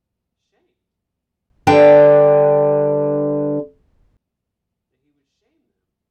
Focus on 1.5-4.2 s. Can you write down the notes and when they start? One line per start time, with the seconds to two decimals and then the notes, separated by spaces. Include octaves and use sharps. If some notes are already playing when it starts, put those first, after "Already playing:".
1.67 D3 G3 D4 B4 G5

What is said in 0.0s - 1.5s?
shame,